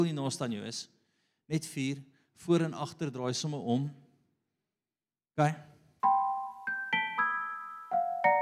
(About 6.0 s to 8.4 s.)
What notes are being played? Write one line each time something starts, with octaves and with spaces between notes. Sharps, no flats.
G5 B5 C6
G6
A5 B6 D7 G7
B5 D#6 E6 G#6
F5 F#5
D5 F#5 A#5 A#6 C#7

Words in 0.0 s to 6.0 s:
al die naaste aan jou is. Net vier voor en agter draai sommer om. OK.